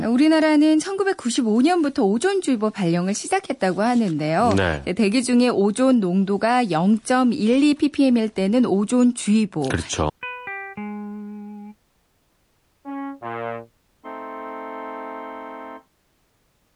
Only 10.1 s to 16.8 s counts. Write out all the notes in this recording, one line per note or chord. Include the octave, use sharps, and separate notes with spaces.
B4
G4
G#3
C#4
A#2
A3 C4 D#4 A4 C6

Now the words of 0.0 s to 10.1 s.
우리나라는 1995년부터 오존주의보 발령을 시작했다고 하는데요. 네. 대기 중에 오존 농도가 0.12 ppm일 때는 오존 주의보, 그렇죠.